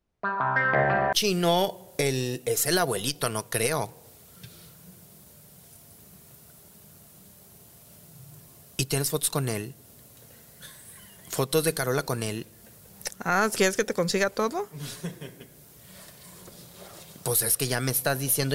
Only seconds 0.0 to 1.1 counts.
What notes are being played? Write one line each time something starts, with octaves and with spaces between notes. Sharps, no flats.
G3
C3
C4
C#2
G3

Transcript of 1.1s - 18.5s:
chino el, es el abuelito, no creo. Y tienes fotos con él. Fotos de Carola con él. Ah, ¿quieres que te consiga todo? Pues es que ya me estás diciendo,